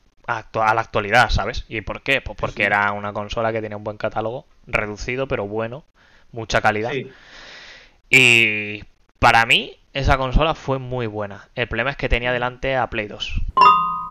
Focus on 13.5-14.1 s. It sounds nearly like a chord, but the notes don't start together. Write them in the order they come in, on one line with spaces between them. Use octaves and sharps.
C6 B5 D#6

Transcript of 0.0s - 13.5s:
a la actualidad, ¿sabes? ¿Y por qué? Pues porque sí. era una consola que tenía un buen catálogo, reducido, pero bueno, mucha calidad. Sí, Y para mí, esa consola fue muy buena. El problema es que tenía delante a Play 2.